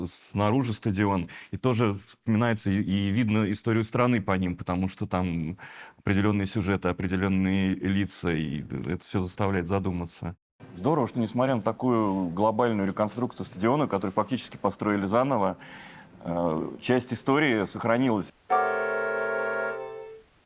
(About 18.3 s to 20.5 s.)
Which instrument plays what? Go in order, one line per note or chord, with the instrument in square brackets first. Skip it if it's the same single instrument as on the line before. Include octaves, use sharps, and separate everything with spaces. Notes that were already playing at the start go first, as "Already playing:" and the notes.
[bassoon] C3 [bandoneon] A3 A#4 C#5 [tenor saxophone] A4 [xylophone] F#5 D6